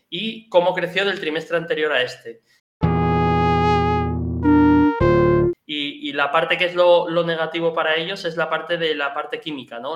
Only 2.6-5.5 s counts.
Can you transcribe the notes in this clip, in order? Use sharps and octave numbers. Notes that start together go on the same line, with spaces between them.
E2 A#2 E3 G#4
D4 A#4
D1 F4 C5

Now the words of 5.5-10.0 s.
Y, la parte que es lo, negativo para ellos es la parte de la parte química, ¿no?